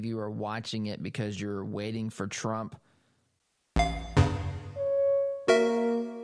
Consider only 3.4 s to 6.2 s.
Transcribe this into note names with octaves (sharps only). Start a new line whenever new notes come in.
A1 F5
E2 G2 C#3
C#5
A#3 F#4 A#4 E5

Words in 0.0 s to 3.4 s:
you are watching it because you're waiting for Trump